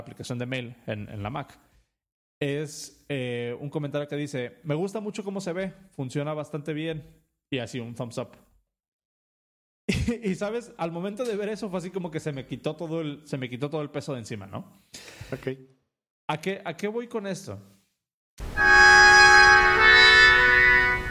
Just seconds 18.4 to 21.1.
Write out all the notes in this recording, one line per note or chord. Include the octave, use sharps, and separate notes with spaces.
A3 D#4 F#4 G#5
B3 F#4 A4
B4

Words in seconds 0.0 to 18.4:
aplicación de mail en, en la Mac, es eh, un comentario que dice, me gusta mucho cómo se ve, funciona bastante bien, y así un thumbs up. Y, sabes, al momento de ver eso fue así como que se me quitó todo el, se me quitó todo el peso de encima, ¿no? Ok. ¿A qué, a qué voy con esto?